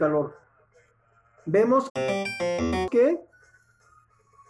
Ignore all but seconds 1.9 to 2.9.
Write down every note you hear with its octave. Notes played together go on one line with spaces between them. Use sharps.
C3
G3
G5
F3
E2
F#3